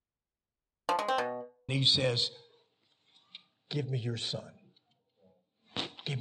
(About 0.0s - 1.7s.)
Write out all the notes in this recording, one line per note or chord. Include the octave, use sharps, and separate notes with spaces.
F3
G#3
C4
B2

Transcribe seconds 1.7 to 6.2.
he says, give me your son. Give